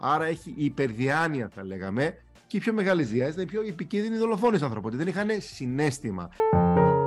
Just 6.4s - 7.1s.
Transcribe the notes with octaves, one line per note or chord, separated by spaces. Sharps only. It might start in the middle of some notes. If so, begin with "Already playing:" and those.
Already playing: A4
F2
C#3 A#4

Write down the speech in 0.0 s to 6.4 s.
Άρα έχει υπερδιάνοια θα λέγαμε και οι πιο μεγάλες διάσεις ήταν οι πιο επικίνδυνοι δολοφόνοι ανθρωπότητα. Δεν είχαν συνέστημα.